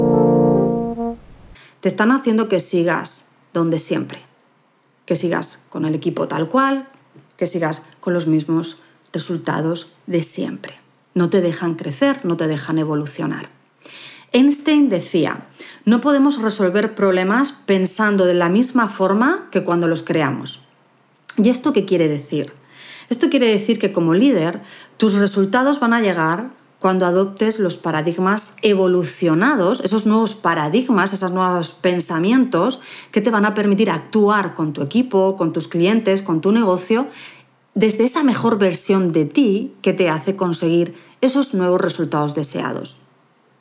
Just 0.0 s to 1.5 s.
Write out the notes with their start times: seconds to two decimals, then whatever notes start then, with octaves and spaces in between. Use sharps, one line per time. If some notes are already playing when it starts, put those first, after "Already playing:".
Already playing: D3 F3 A#3
0.10 A4
0.53 G4
0.95 A#3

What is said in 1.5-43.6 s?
te están haciendo que sigas donde siempre que sigas con el equipo tal cual, que sigas con los mismos resultados de siempre. No te dejan crecer, no te dejan evolucionar. Einstein decía, no podemos resolver problemas pensando de la misma forma que cuando los creamos. ¿Y esto qué quiere decir? Esto quiere decir que como líder, tus resultados van a llegar cuando adoptes los paradigmas evolucionados, esos nuevos paradigmas, esos nuevos pensamientos que te van a permitir actuar con tu equipo, con tus clientes, con tu negocio, desde esa mejor versión de ti que te hace conseguir esos nuevos resultados deseados.